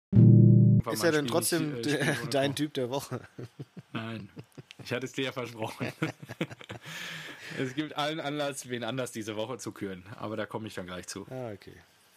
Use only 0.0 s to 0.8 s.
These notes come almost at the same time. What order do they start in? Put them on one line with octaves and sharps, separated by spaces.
G3 A#2 E3 D3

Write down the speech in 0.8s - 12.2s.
er denn trotzdem nicht, äh, dein. Typ der Woche? Nein, ich hatte es dir ja versprochen. es gibt allen Anlass, wen anders diese Woche zu küren. Aber da komme ich dann gleich zu. Ah, okay.